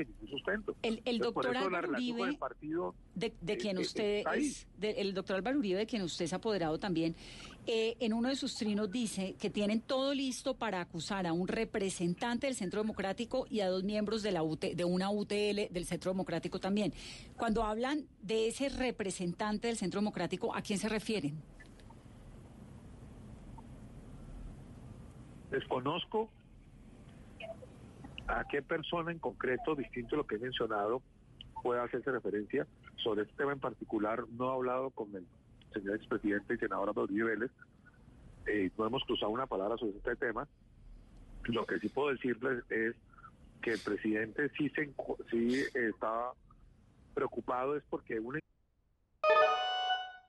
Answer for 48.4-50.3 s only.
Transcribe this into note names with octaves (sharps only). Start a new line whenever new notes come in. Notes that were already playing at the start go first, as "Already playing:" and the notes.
D#5
A4
D#5
F#5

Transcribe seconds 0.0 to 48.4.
ningún sustento. El- el Entonces, por doctor Álvaro Uribe- partido de, de eh, quien usted es, de- el doctor Álvaro Uribe, de quien usted es apoderado también, eh, en uno de sus trinos dice que tienen todo listo para acusar a un representante del Centro Democrático y a dos miembros de, la UT de una UTL del Centro Democrático también. Cuando hablan de ese representante del Centro Democrático, ¿a quién se refieren? Desconozco a qué persona en concreto, distinto a lo que he mencionado, pueda hacerse referencia. Sobre este tema en particular, no he hablado con el señor expresidente y senador Álvaro Uribe Vélez. Eh, no hemos cruzado una palabra sobre este tema. Lo que sí puedo decirles es que el presidente sí, se, sí está preocupado es porque una